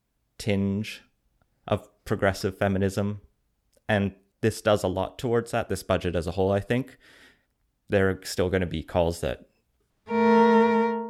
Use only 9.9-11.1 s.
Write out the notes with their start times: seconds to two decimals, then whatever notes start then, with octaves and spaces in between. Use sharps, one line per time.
10.11 A3 A#4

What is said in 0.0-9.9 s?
tinge progressive feminism. And this does a lot towards that, this budget as a whole, I think. There are still going to be calls that